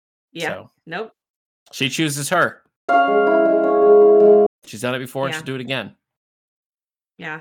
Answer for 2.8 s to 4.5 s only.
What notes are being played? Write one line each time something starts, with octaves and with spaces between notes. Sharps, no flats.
C#4 F5
G#3
E4
G#3
C#4
G#3
E4
G#3